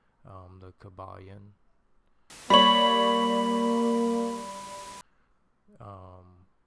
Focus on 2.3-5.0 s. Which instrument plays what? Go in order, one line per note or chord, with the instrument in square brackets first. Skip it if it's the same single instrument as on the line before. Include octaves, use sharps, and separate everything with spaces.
[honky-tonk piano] G3 C#5 [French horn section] A#3 [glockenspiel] B5 F#7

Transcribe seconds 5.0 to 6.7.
um,